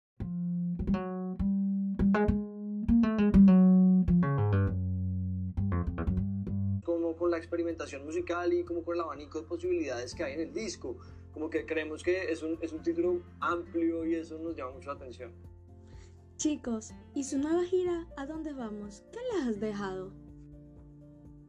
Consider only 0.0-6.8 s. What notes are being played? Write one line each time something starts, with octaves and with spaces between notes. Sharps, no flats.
F3
F#3
G3
F#3
G3
G3
G#3
G#3
A#3
A3
G#3
G3
F#3
F3
C#3
G#2
G2
F#2
G2
F2
F2
E2
F#2
G2
G2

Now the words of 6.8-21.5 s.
como con la experimentación musical y como con el abanico de posibilidades que hay en el disco. Como que creemos que es un, es un título amplio y eso nos llama mucho la atención. Chicos, ¿y su nueva gira a dónde vamos? ¿Qué les has dejado?